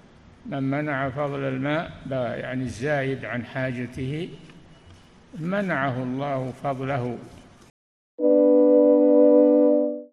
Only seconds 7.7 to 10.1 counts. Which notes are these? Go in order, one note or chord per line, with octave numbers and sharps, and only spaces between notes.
B3 D4 B4 D5